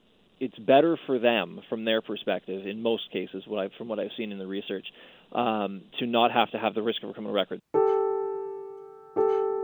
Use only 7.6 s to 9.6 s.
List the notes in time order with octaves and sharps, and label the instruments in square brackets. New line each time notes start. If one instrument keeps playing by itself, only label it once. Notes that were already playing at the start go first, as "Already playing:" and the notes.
[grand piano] G4 A4
G4 A4